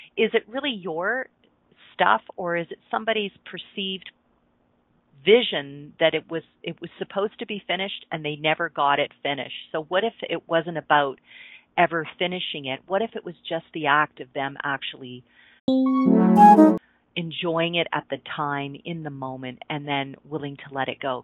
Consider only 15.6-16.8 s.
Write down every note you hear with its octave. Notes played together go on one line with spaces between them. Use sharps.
C4
C#6
F#3 A3 E4
G#3 G#5
D#4